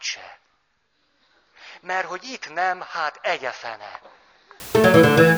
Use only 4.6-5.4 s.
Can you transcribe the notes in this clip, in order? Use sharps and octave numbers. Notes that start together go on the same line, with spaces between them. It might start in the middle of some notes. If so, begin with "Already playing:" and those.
A3
F#3
E3
D3
E3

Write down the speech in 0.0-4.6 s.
se. Mert hogy itt nem, hát egyefene.